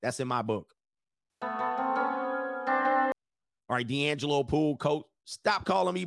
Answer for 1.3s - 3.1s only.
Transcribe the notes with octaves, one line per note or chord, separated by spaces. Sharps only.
A3 B3
A3 B3
A#3 C4
B3 C#4
C4 D4
C4 D4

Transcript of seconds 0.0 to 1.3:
That's in my book.